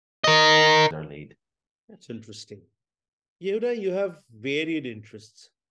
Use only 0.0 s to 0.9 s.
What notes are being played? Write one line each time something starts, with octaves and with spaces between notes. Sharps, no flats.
A#4 D#5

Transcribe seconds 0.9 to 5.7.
are laid. That's interesting. Yehuda, you have varied interests.